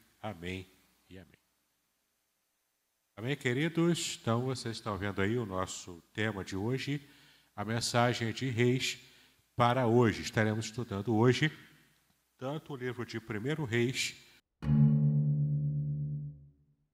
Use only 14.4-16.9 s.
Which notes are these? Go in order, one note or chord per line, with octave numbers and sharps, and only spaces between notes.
D2 C#3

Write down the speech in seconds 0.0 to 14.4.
Amém e amém. Amém, queridos? Então, vocês estão vendo aí o nosso tema de hoje, a mensagem de Reis para hoje. Estaremos estudando hoje tanto o livro de Primeiro Reis,